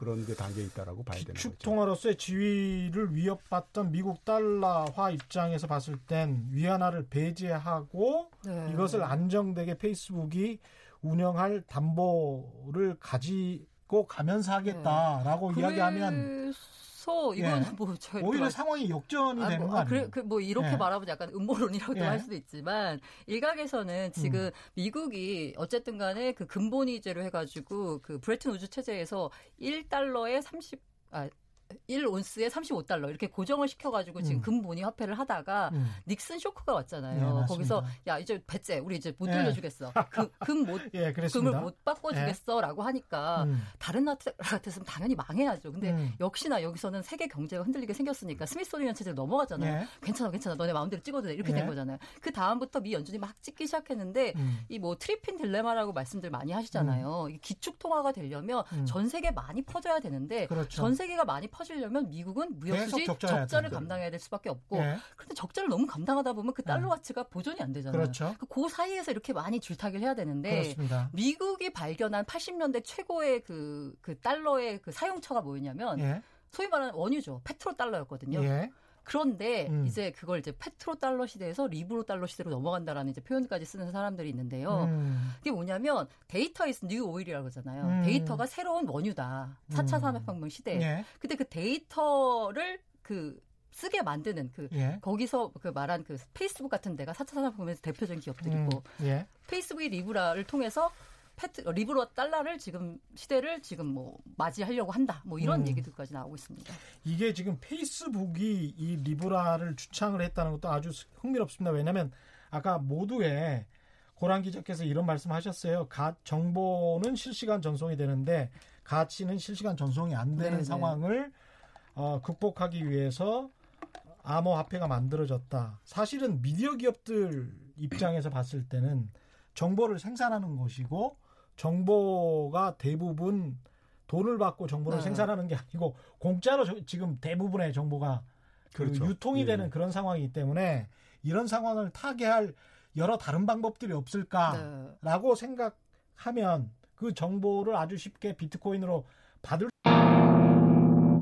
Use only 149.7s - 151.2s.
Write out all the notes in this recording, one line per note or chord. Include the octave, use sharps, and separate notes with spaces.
E2 A#2 A#4